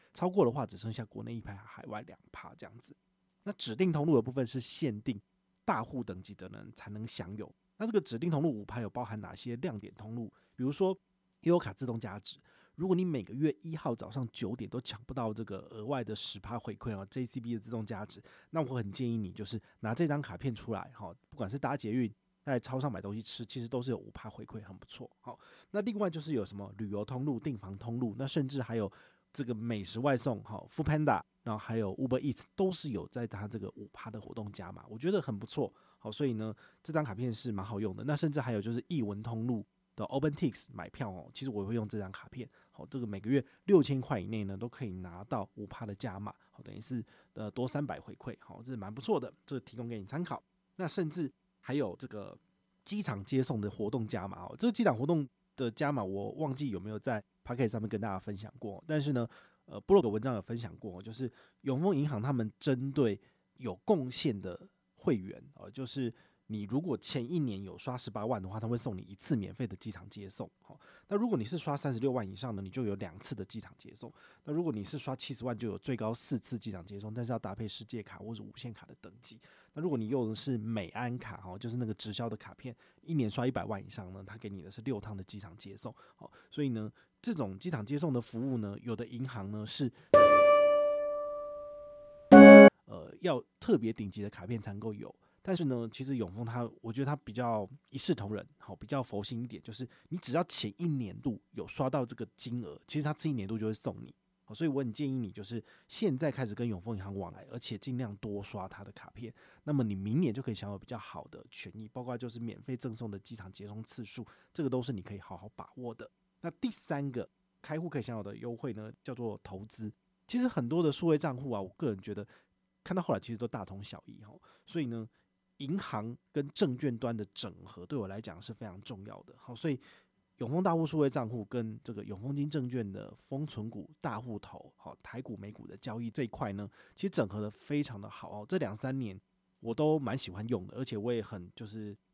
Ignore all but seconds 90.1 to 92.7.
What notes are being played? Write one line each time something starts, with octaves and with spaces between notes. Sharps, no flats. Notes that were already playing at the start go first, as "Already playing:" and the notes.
D5
G#3 C#4 C#5 F#5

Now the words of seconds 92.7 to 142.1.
呃要特别顶级的卡片才能够有。但是呢，其实永丰它，我觉得它比较一视同仁，好，比较佛心一点，就是你只要前一年度有刷到这个金额，其实它这一年度就会送你。所以我很建议你，就是现在开始跟永丰银行往来，而且尽量多刷它的卡片。那么你明年就可以享有比较好的权益，包括就是免费赠送的机场接送次数，这个都是你可以好好把握的。那第三个开户可以享有的优惠呢，叫做投资。其实很多的数位账户啊，我个人觉得看到后来其实都大同小异哈。所以呢，银行跟证券端的整合对我来讲是非常重要的。好，所以。永丰大户数位账户跟这个永丰金证券的封存股大户头，好台股美股的交易这一块呢，其实整合的非常的好哦。这两三年我都蛮喜欢用的，而且我也很就是